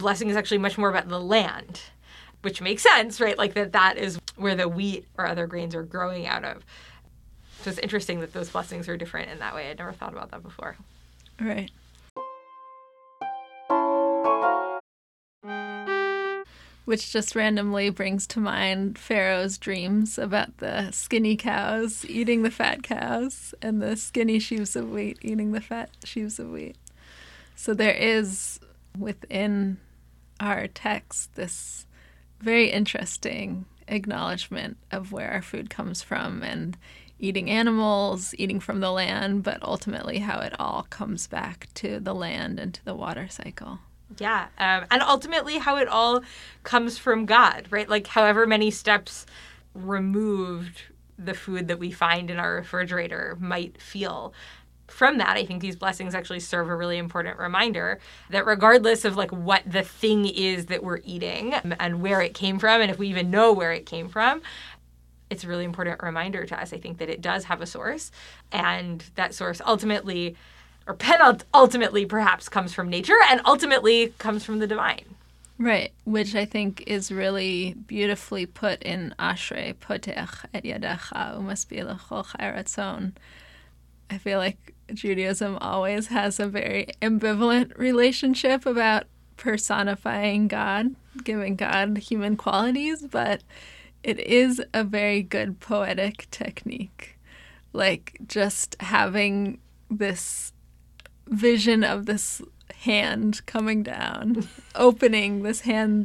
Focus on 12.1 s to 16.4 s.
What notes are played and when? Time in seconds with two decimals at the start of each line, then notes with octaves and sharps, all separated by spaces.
12.16 C5 C6
13.21 G5
13.70 C#4 E4 A5 C6
14.24 A3 C#5 G#5 C6
14.41 F#4 C5 F5 A#5
15.44 G#3 G5
15.87 G4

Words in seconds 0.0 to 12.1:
blessing is actually much more about the land, which makes sense, right? Like that that is where the wheat or other grains are growing out of. So it's interesting that those blessings are different in that way. I'd never thought about that before. Right.